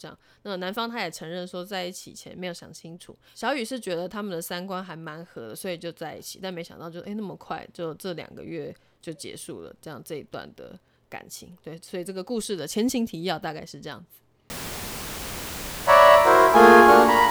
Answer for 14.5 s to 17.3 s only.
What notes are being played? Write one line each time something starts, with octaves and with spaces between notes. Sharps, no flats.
C#5 D5 E5 F#5 A#5 B5
E4 F#4 A#4 C5
A3 A#3 F4 G#4 G#5
A#3 D4 F#4 F#5 F6
A#5 B5